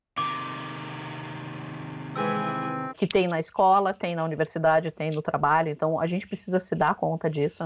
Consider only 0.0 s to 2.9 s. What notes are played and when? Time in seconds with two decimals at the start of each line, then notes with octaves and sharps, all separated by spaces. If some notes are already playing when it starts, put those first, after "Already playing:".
0.18 C3 D#3 D6
2.16 E3 G#3 C4 G#5 E6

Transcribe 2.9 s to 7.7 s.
que tem na escola, tem na universidade, tem no trabalho, então a gente precisa se dar conta disso,